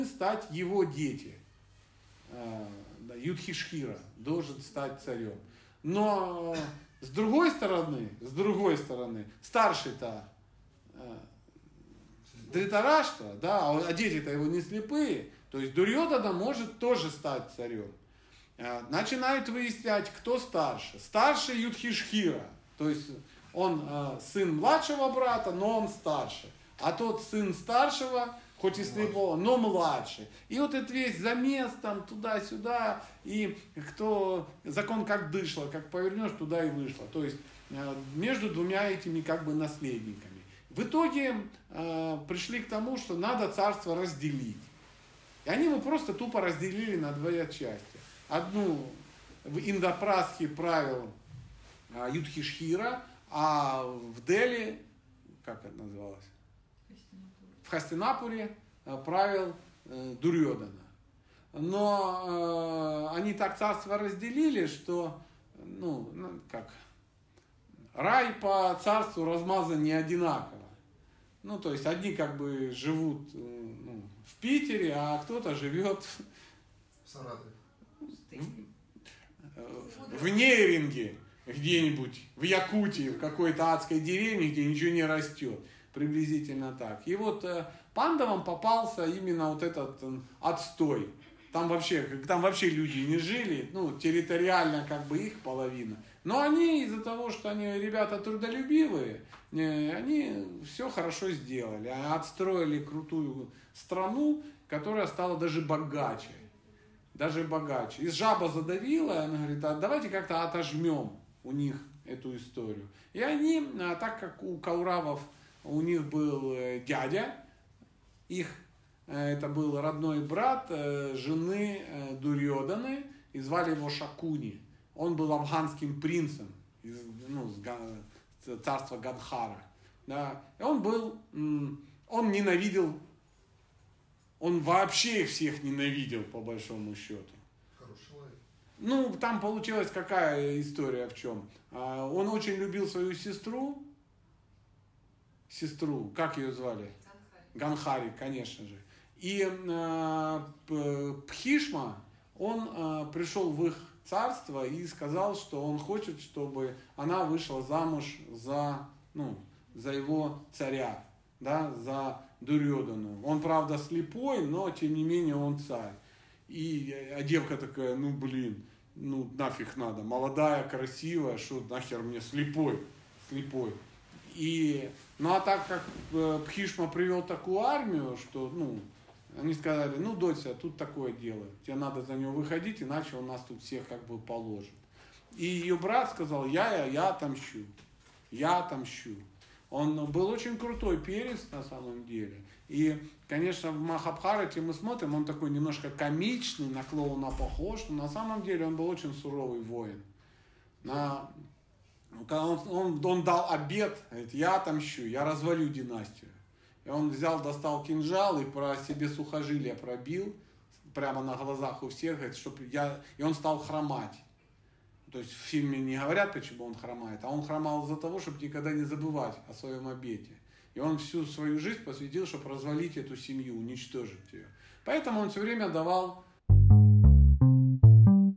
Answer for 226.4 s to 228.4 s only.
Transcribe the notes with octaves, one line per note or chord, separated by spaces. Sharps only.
G1
G#2
C#2
C3
A2
G3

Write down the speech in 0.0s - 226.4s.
стать его дети. Э, Юдхишхира должен стать царем. Но э, с другой стороны, с другой стороны, старший-то э, Дритарашта, да, а дети-то его не слепые, то есть Дурьодана может тоже стать царем. Э, Начинают выяснять, кто старше. Старший Юдхишхира, то есть он э, сын младшего брата, но он старше. А тот сын старшего, хоть и слепого, но младший. И вот этот весь замес там туда-сюда, и кто, закон как дышло, как повернешь, туда и вышло. То есть э, между двумя этими как бы наследниками. В итоге э, пришли к тому, что надо царство разделить. И они его просто тупо разделили на две части. Одну в Индопрасхе правил а, Юдхишхира, а в Дели, как это называлось? В Хастинапуре а, правил э, Дурьодана. но э, они так царство разделили, что, ну, ну, как, рай по царству размазан не одинаково. Ну, то есть одни как бы живут э, ну, в Питере, а кто-то живет В Саратове. э, в Нейринге где-нибудь, в Якутии, в какой-то адской деревне, где ничего не растет. Приблизительно так. И вот э, пандавам попался именно вот этот э, отстой. Там вообще, там вообще люди не жили, ну, территориально как бы их половина. Но они из-за того, что они ребята трудолюбивые, они все хорошо сделали. А Отстроили крутую страну, которая стала даже богаче. Даже богаче. И жаба задавила, она говорит, а давайте как-то отожмем у них эту историю. И они, а, так как у Кауравов у них был э, дядя, их э, это был родной брат э, жены Дурьоданы, и звали его Шакуни. Он был афганским принцем из ну, с царства Гадхара. Да. И он был, он ненавидел, он вообще их всех ненавидел, по большому счету. Хороший человек. Ну, там получилась какая история в чем? А, Он очень любил свою сестру, сестру, как ее звали? Ганхари, конечно же. И э, Пхишма, он э, пришел в их царство и сказал, что он хочет, чтобы она вышла замуж за, ну, за его царя, да, за Дурьодану. Он, правда, слепой, но, тем не менее, он царь. И а девка такая, ну, блин, ну, нафиг надо, молодая, красивая, что нахер мне слепой, слепой. И, ну, а так как э, Пхишма привел такую армию, что, ну, они сказали, ну, Дося, тут такое дело, тебе надо за него выходить, иначе он нас тут всех как бы положит. И ее брат сказал, я, я, я отомщу, я отомщу. Он был очень крутой перец на самом деле. И, конечно, в Махабхарате мы смотрим, он такой немножко комичный, на клоуна похож, но на самом деле он был очень суровый воин. На, он, он, он дал обед, говорит, я отомщу, я развалю династию. И он взял, достал кинжал и про себе сухожилие пробил, прямо на глазах у всех, говорит, чтоб я... И он стал хромать. То есть в фильме не говорят, почему он хромает, а он хромал из-за того, чтобы никогда не забывать о своем обете. И он всю свою жизнь посвятил, чтобы развалить эту семью, уничтожить ее. Поэтому он все время давал,